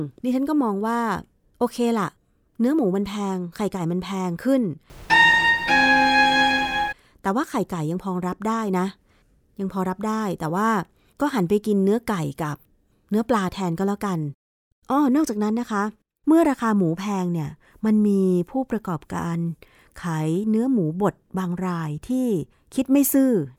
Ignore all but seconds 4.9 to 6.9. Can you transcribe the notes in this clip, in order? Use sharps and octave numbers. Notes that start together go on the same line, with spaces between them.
A#5
C4 G#5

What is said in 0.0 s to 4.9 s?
ดิฉันก็มองว่าโอเคละเนื้อหมูมันแพง ไข่ไก่มันแพงขึ้น